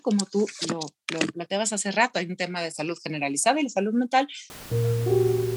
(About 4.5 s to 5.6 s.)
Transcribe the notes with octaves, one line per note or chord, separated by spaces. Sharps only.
A#2 A#4
F#4
G4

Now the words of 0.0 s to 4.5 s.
Como tú lo, lo planteabas hace rato, hay un tema de salud generalizada y la salud mental